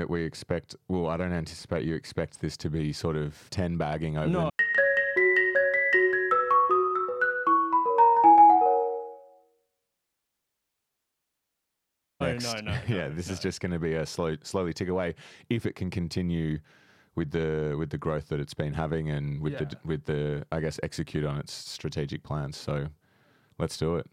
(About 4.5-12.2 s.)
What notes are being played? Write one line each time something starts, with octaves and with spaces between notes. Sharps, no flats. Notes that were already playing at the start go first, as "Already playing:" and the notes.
A#6
A#6
C#5 G#6
A#6
F#4 B6
A#6
C#5 G#6
B6
F#4 A#6
G#6
B4 E6
C#6
F#4 D#6
E6
B4
F#6
E4 C#6
B5
A#4 C#5
A#5
A#5
E4 G#5
G#5
F#5
A#4 C#5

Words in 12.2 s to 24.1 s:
the next. no, no, no. yeah, no, this is just going to be a slow, slowly tick away if it can continue with the with the growth that it's been having and with the with the I guess execute on its strategic plans. So let's do it.